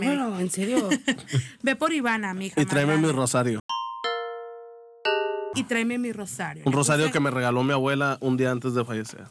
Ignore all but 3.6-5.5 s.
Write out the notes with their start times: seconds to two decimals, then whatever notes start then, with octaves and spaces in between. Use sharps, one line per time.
3.69 A#5 C6
4.04 A#4 F5 E6 F6 A6
5.05 G4 G#4 D#5 A5 F#6 G6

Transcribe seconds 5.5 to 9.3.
Y tráeme mi rosario. Un Le rosario puse- que me regaló mi abuela un día antes de fallecer.